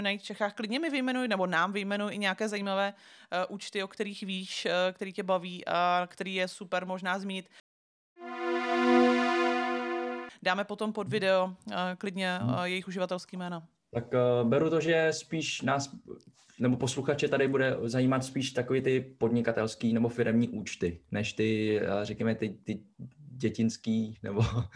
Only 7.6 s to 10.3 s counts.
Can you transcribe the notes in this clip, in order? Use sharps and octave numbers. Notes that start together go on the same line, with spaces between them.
B3 F4